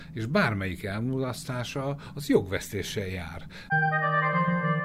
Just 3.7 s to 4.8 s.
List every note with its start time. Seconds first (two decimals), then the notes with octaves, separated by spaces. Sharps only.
3.71 D#3 G5
3.81 G5
3.92 D#5
4.02 D5
4.12 D5
4.22 C5
4.32 F3 C5
4.48 F3
4.63 D#3 D5